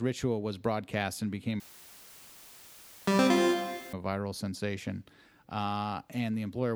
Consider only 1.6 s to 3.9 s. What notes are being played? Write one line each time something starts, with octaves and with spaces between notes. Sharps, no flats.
G3
C4
F4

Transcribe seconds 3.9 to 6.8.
a viral sensation, uh, and the employer